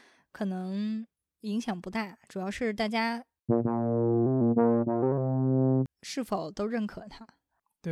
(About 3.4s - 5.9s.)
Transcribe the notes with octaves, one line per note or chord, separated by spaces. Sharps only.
A#2
A#2
C3
A#2
A#2
A#2
C3
C#3
C3